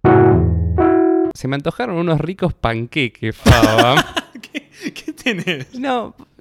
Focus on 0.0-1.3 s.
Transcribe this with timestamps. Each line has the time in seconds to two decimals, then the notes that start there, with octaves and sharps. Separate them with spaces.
0.04 F#2 A2 C#3 F#3 E4 F#4
0.32 E2 G#2
0.78 E4 F#4